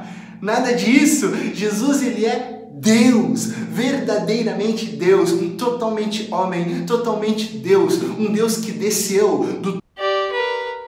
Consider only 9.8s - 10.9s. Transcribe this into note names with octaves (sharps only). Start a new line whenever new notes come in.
G4 D5
A#4 B4